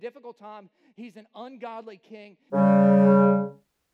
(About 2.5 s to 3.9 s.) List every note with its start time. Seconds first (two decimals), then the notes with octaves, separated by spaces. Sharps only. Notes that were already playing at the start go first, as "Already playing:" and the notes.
2.53 C#3 G3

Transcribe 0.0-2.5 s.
difficult time. He's an ungodly king,